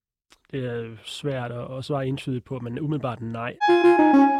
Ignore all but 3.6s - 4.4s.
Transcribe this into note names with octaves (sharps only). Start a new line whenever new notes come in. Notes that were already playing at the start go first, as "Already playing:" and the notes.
Already playing: G#5
F4
F4
D#4
C#4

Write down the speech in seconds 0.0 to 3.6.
Det er svært at svare entydigt på, men umiddelbart nej.